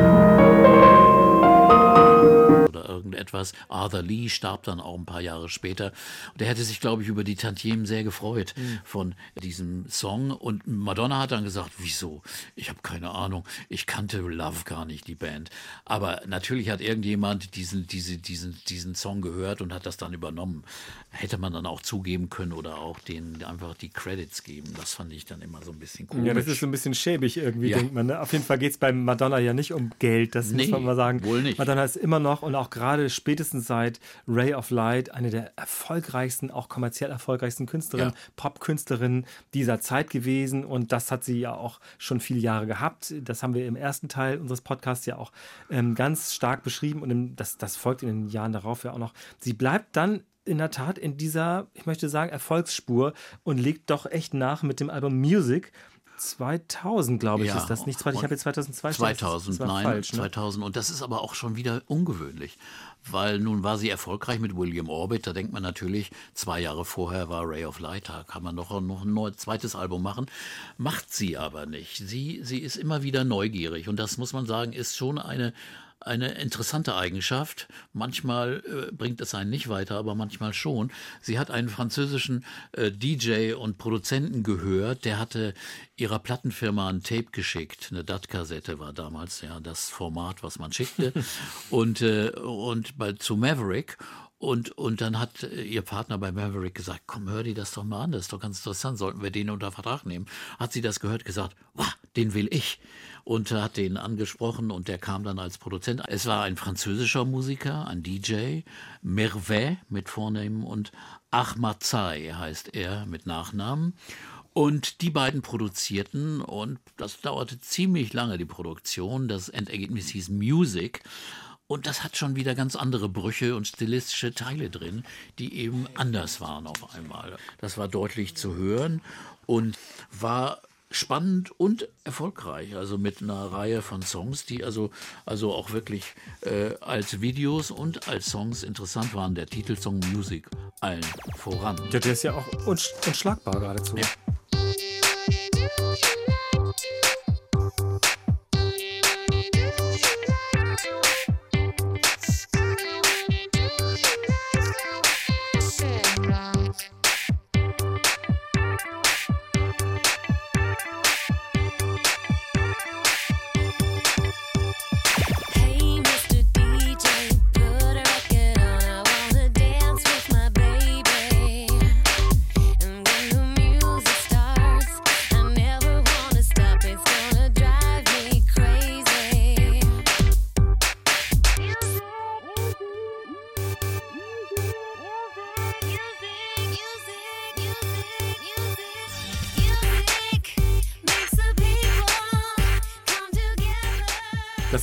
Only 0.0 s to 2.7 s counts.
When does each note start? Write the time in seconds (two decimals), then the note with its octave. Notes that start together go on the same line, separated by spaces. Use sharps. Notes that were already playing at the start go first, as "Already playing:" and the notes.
Already playing: C2 F2 D#5
0.12 G#3
0.38 D#3 C#5
0.64 C2 C5
0.74 C#5
0.82 C5
0.91 F#3
1.17 F#3
1.43 D#3 F5
1.69 A#3 D#6
1.95 D#3 D#6
2.23 D#3
2.49 D#3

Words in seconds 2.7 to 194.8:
oder irgendetwas. Arthur Lee starb dann auch ein paar Jahre später. Und er hätte sich, glaube ich, über die Tantiemen sehr gefreut von diesem Song. Und Madonna hat dann gesagt, wieso? Ich habe keine Ahnung. Ich kannte Love gar nicht, die Band. Aber natürlich hat irgendjemand diesen, diese, diesen, diesen Song gehört und hat das dann übernommen. Hätte man dann auch zugeben können oder auch denen einfach die Credits geben. Das fand ich dann immer so ein bisschen komisch. Ja, das ist so ein bisschen schäbig irgendwie, Ja. denkt man. Ne? Auf jeden Fall geht es bei Madonna ja nicht um Geld, das Nee, muss man mal sagen. wohl nicht. Madonna ist immer noch und auch gerade spätestens seit Ray of Light eine der erfolgreichsten, auch kommerziell erfolgreichsten Künstlerinnen, Ja. Popkünstlerinnen dieser Zeit gewesen und das hat sie ja auch schon viele Jahre gehabt. Das haben wir im ersten Teil unseres Podcasts ja auch ähm, ganz stark beschrieben und im, das, das folgt in den Jahren darauf ja auch noch. Sie bleibt dann in der Tat in dieser, ich möchte sagen, Erfolgsspur und legt doch echt nach mit dem Album Music. 2000, glaube ich, Ja, ist das nicht. Ich habe jetzt 2002 stehen. 2000, das war nein, falsch, ne? 2000. Und das ist aber auch schon wieder ungewöhnlich, weil nun war sie erfolgreich mit William Orbit. Da denkt man natürlich, zwei Jahre vorher war Ray of Light, da kann man doch noch ein neues, zweites Album machen. Macht sie aber nicht. Sie, sie ist immer wieder neugierig und das muss man sagen, ist schon eine eine interessante Eigenschaft. Manchmal äh, bringt es einen nicht weiter, aber manchmal schon. Sie hat einen französischen äh, DJ und Produzenten gehört, der hatte ihrer Plattenfirma ein Tape geschickt. Eine DAT-Kassette war damals ja das Format, was man schickte. und äh, und bei, zu Maverick. Und, und dann hat äh, ihr Partner bei Maverick gesagt, komm, hör dir das doch mal an, das ist doch ganz interessant, sollten wir den unter Vertrag nehmen. Hat sie das gehört, gesagt, wow, den will ich. Und hat den angesprochen und der kam dann als Produzent. Es war ein französischer Musiker, ein DJ, Mervet mit Vornamen und Ahmad Zai heißt er mit Nachnamen. Und die beiden produzierten und das dauerte ziemlich lange, die Produktion. Das Endergebnis hieß Music. Und das hat schon wieder ganz andere Brüche und stilistische Teile drin, die eben anders waren auf einmal. Das war deutlich zu hören und war spannend und erfolgreich, also mit einer Reihe von Songs, die also, also auch wirklich äh, als Videos und als Songs interessant waren. Der Titelsong Music allen voran. Ja, der ist ja auch unsch unschlagbar geradezu. Ja.